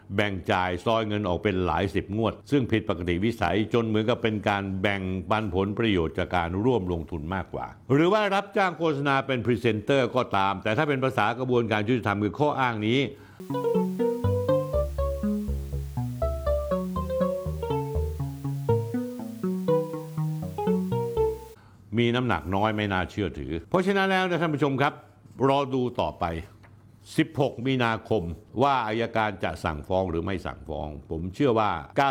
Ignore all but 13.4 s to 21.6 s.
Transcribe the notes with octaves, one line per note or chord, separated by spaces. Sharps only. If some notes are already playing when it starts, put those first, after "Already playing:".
Already playing: F#3
C#3 B4
A#4
F#3 A4
B3 A#4
G2 B4
D3 C5
C#2 D5
C#2 C#5
G#3
C#2
C#2
B2
C#2 E5
C#2 D5
F#3 C#5
D#2 C5
C5
F#3 C#5
D#2
A#4
C#3 A4
D#2
C#3
C#3
A2 A#4
B3
A2
F#3
D#3 B4
D#3
D#3
F#2
G#4
F#3 A4
B2 A#4
C2 A4